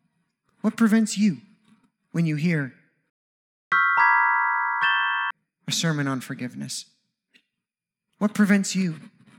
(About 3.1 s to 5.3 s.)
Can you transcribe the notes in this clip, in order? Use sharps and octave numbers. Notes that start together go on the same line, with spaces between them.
C#6 E6 F6 G6 B6
A#5 B5 D6 G#6 B6
C#6 G6 A6 E7 G7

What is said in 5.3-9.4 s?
a sermon on forgiveness? What prevents you